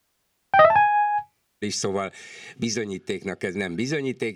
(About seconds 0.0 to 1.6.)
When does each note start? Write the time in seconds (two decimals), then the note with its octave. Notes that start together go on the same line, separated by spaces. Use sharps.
0.54 G5
0.59 D#5
0.65 E5
0.70 A5
0.76 G#5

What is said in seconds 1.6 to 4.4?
is, szóval bizonyítéknak ez nem bizonyíték,